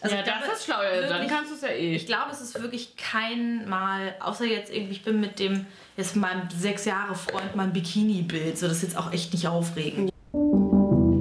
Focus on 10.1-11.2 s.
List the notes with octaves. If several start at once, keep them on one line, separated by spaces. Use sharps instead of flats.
D4
G3
G3
E2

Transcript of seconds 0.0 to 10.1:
Also ja, ich glaube, das ist schlau. ja, Dann wirklich- kannst du es ja eh. Ich glaube, es ist wirklich kein Mal, außer jetzt irgendwie, ich bin mit dem, jetzt meinem sechs Jahre Freund mal ein Bikini-Bild, so das ist jetzt auch echt nicht aufregend.